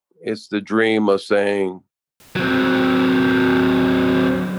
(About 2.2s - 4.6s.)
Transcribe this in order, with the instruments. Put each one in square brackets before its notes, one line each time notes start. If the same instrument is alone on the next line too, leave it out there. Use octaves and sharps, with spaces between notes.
[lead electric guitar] F#3 C4